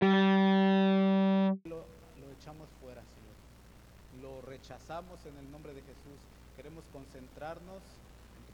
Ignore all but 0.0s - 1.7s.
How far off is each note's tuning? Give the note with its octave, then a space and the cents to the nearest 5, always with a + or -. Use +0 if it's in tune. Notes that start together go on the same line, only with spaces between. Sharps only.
G3 -25